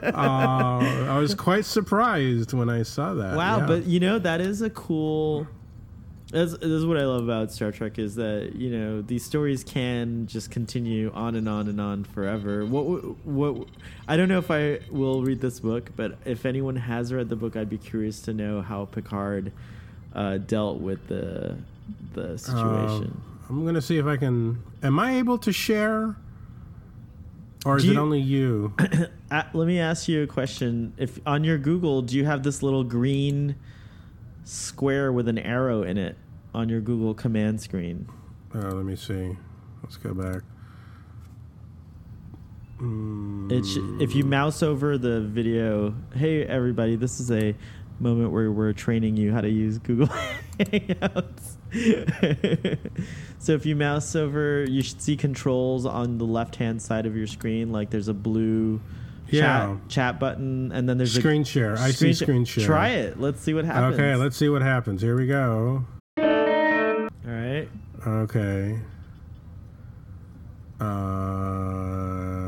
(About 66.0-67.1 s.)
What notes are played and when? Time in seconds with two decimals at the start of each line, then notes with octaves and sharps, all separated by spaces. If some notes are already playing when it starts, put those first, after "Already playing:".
66.17 D#4
66.23 A3 D4
66.47 D#4
66.71 A3